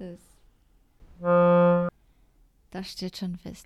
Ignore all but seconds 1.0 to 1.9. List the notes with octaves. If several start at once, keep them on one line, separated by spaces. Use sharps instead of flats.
F3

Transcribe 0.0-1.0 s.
Das,